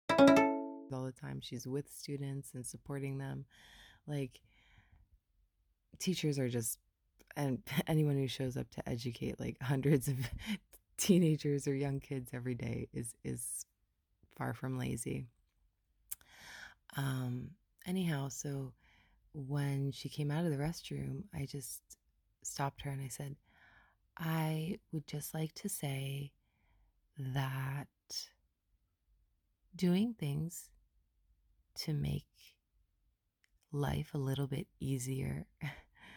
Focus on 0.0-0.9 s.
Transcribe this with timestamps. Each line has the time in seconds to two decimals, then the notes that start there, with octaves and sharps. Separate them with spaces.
0.09 E4
0.18 C#4
0.27 E4
0.36 A4